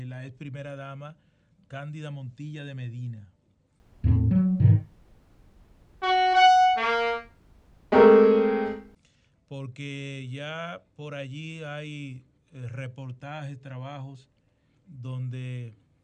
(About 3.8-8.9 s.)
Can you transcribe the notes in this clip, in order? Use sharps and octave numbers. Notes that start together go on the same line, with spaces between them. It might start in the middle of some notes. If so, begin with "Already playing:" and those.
E2 A2 A#3 C4
F#3 G3
G#2 B2 D#3 E3
F#4
F#5
A#3
G#3 A3 C4 G4 G#4 A#4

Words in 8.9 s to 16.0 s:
Porque ya por allí hay eh, reportajes trabajos donde